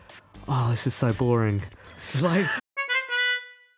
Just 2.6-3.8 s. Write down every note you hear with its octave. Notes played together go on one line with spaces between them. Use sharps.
C#5
B4
C5
B4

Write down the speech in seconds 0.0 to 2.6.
"Oh, this is so boring," like,